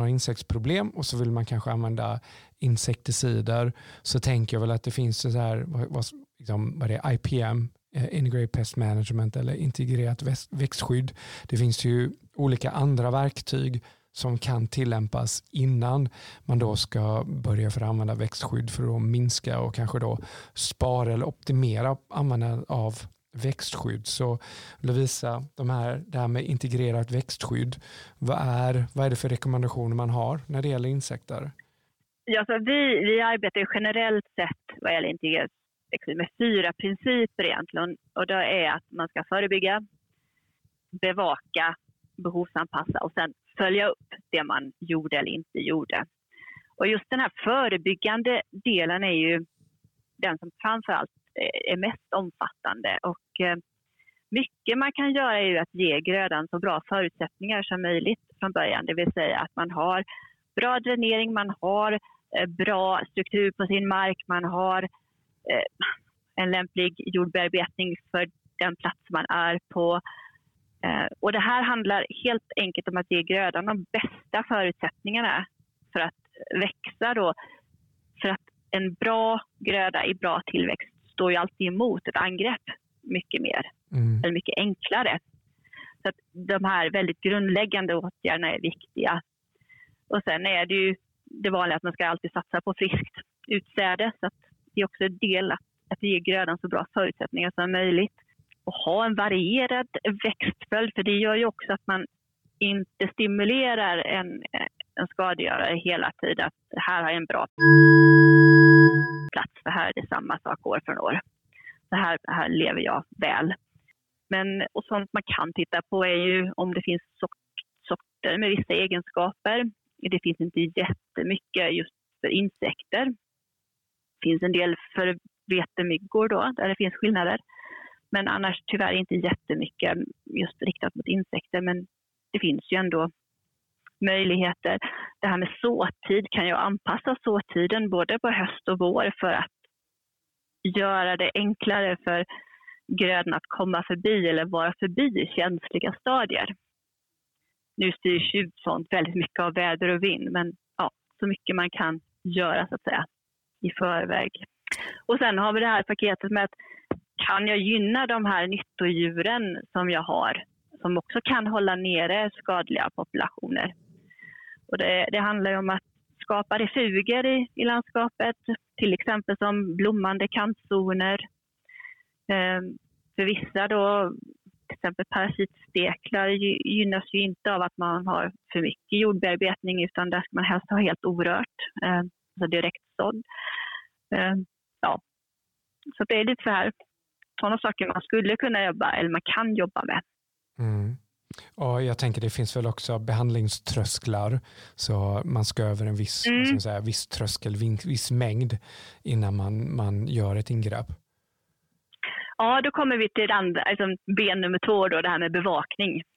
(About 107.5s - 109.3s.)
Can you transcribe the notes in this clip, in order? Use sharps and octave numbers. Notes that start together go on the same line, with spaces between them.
D3 E4 G#6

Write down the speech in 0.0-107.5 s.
har insektsproblem och så vill man kanske använda insekticider så tänker jag väl att det finns så här, vad, liksom, vad det är, IPM, eh, Integrated Pest Management eller integrerat växtskydd. Det finns ju olika andra verktyg som kan tillämpas innan man då ska börja för att använda växtskydd för att minska och kanske då spara eller optimera användandet av växtskydd. Så Lovisa, de här, det här med integrerat växtskydd, vad är, vad är det för rekommendationer man har när det gäller insekter? Ja, så vi, vi arbetar generellt sett vad gäller integrerat liksom, med fyra principer egentligen. Och det är att man ska förebygga, bevaka, behovsanpassa och sen följa upp det man gjorde eller inte gjorde. Och just den här förebyggande delen är ju den som framförallt eh, är mest omfattande. Och eh, mycket man kan göra är ju att ge grödan så bra förutsättningar som möjligt från början. Det vill säga att man har bra dränering, man har eh, bra struktur på sin mark, man har eh, en lämplig jordbearbetning för den plats man är på. Och det här handlar helt enkelt om att ge grödan de bästa förutsättningarna för att växa. Då. För att en bra gröda i bra tillväxt står ju alltid emot ett angrepp mycket mer, mm. eller mycket enklare. Så att de här väldigt grundläggande åtgärderna är viktiga. Och sen är det ju det vanliga att man ska alltid satsa på friskt utsäde. Så att det är också en del att, att ge grödan så bra förutsättningar som möjligt. Och ha en varierad växtföljd, för det gör ju också att man inte stimulerar en, en skadegörare hela tiden. Att här har jag en bra